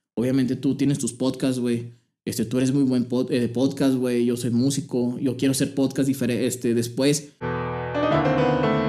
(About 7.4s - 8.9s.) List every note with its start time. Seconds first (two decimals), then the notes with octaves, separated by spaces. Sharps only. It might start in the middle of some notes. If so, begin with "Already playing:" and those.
Already playing: E2 B2 A4
7.95 D4
8.03 D#4
8.11 D3 E4
8.15 D#2
8.25 C4
8.38 B3
8.63 A3